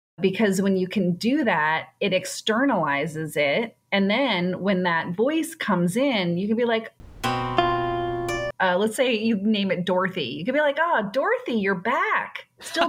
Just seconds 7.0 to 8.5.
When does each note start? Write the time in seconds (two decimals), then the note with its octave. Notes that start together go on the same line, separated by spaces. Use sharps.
7.24 B2 C4 B5
7.58 F4
8.28 D5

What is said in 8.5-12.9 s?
uh, let's say you name it Dorothy. You can be like, oh, Dorothy, you're back. Still